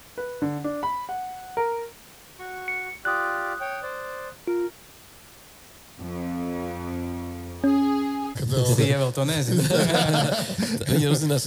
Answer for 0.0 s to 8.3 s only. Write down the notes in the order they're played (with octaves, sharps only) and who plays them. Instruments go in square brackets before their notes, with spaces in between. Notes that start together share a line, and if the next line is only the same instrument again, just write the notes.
[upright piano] B4
D3
D4
B5
F#5
A#4
[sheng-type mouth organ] F#4 C#6
[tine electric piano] C#7
[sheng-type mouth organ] F4 G4 D5 [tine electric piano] D#6 F#6
[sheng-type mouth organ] C#5 G5
C5 D5
[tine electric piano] F4 [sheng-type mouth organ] A#4
[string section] F2
[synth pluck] C#4 [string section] G#4